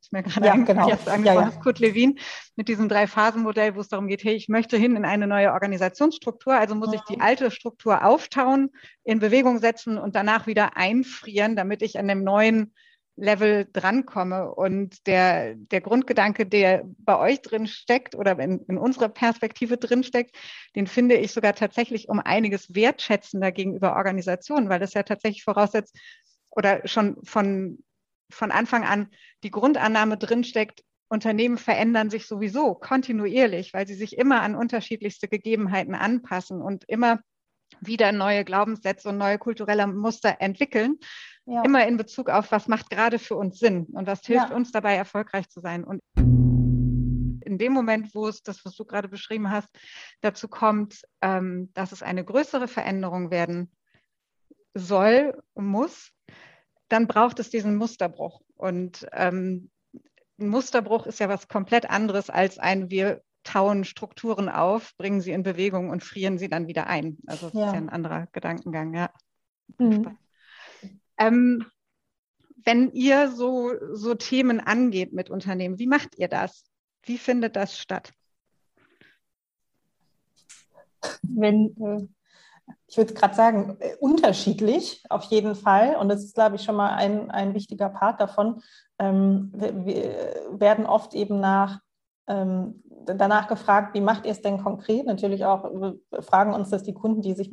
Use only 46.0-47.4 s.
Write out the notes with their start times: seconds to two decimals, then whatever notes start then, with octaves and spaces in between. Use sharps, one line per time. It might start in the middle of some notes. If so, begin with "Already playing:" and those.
46.17 F1 B2